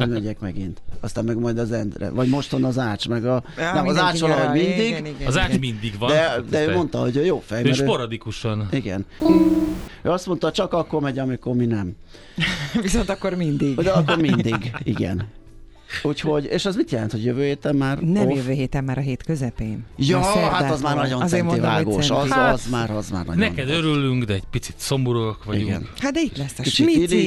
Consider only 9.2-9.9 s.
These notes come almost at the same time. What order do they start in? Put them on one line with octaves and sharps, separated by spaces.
D#4 E4 F#3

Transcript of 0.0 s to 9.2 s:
meg megyek megint. Aztán meg majd az Endre. Vagy moston az Ács, meg a... Ja, nem, az Ács valahogy mindig. Igen, igen, az Ács mindig van. De, de ő mondta, hogy jó fej. Ő sporadikusan. Igen.